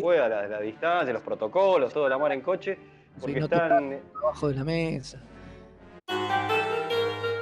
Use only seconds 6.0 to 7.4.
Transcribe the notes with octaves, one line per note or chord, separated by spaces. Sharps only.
G#2 F#4
G4
E3 G3 A4
A#4
G#2 A#4
A#4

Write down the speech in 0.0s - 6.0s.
pueda, la, la distancia, los protocolos, todo la mar en coche, porque no te están, Abajo de la mesa.